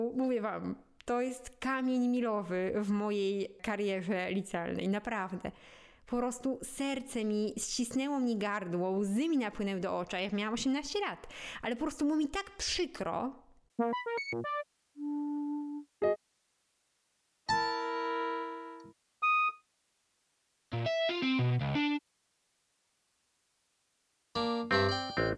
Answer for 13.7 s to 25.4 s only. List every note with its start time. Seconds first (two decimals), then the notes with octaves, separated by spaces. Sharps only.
13.79 A#3
13.93 B5
14.06 A#4
14.18 C#7
14.33 A#2
14.44 D5
14.96 D4
16.02 F#4 G#4 D#5
17.49 E4 A#4 A5
19.23 D#6
20.73 A#2
20.86 E5
21.09 F4
21.22 C4
21.39 B2
21.61 C#2
21.75 D4
24.36 A#3 D4
24.71 G2 C4 D4 E5
24.89 D5 G5
25.17 A1 C4